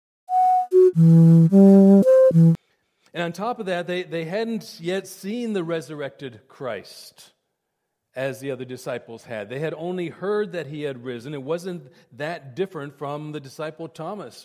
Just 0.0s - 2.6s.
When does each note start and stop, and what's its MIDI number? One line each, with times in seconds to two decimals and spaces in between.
0.30 0.59 78
0.72 0.87 66
0.95 1.46 52
1.51 2.02 55
2.04 2.31 72
2.33 2.49 52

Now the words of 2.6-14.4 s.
And on top of that, they, they hadn't yet seen the resurrected Christ as the other disciples had. They had only heard that he had risen. It wasn't that different from the disciple Thomas.